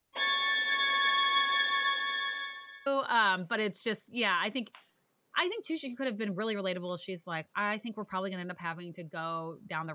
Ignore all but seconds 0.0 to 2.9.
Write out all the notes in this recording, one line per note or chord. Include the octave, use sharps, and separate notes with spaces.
C#6 G#6 A6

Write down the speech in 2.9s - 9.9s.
Um, but it's just yeah. I think I think too she could have been really relatable. She's like I think we're probably going to end up having to go down the